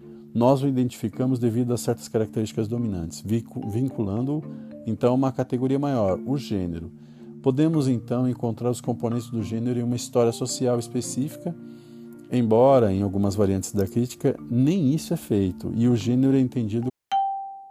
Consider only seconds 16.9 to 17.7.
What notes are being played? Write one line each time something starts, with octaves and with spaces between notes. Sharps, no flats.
G5